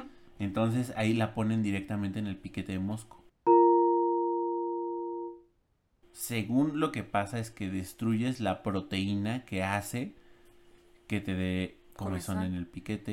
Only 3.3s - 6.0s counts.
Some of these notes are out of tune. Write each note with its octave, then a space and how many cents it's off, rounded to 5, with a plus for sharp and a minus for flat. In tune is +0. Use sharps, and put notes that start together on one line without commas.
F4 -15 A#4 +0 A#5 +0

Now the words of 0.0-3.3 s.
Entonces ahí la ponen directamente en el piquete de mosco.